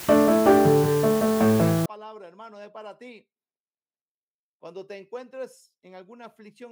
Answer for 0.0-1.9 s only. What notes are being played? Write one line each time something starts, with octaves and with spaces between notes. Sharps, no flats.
A3 D4
A3 E4
A3 D4 G4
D3
D3
A3
A3
A2
E3